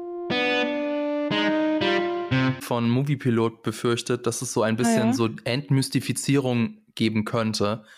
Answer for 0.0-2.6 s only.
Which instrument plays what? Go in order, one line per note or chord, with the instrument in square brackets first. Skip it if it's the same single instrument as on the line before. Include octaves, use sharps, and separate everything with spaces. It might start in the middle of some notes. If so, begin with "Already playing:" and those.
Already playing: [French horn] F4
[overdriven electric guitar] B3 [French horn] D4
[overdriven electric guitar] G#3 [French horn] D#4
[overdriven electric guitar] G3 [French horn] F4
[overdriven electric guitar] C3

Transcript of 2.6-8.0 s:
von Moviepilot befürchtet, dass es so ein bisschen ah, ja. so Entmystifizierung geben könnte.